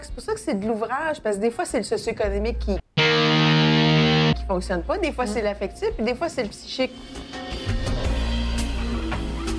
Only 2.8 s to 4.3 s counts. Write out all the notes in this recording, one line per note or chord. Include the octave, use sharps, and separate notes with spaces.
D#3 A#3